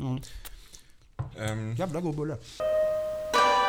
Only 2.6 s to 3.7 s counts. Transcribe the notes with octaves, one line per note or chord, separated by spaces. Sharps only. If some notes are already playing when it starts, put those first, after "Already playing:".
Already playing: C5 D#5
B4 D5 G5